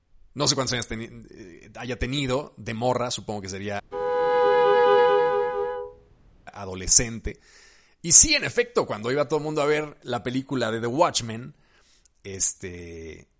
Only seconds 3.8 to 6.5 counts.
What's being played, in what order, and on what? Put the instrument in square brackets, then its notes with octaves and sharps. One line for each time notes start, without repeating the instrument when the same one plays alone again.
[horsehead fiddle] G#4 B4